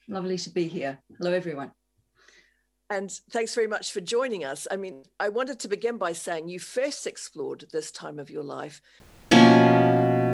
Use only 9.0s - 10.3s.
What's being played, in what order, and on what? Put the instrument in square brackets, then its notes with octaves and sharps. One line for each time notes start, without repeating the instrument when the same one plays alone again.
[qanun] B2 F3 A#3 C#4